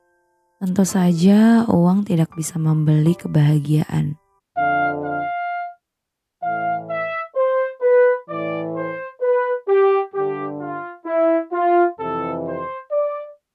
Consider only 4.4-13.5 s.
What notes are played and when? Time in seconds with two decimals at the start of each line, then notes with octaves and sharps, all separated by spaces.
4.57 F2 D3 F5
5.03 F5
6.43 A2 E3 F5
6.89 E5
7.35 C5
7.81 B4
8.28 A2 E3 D5
8.75 C5
9.21 B4
9.68 G4
10.13 G2 D3 G4
10.60 F4
11.06 E4
11.52 F4
11.99 F2 C3 E3 A4
12.46 C5
12.91 D5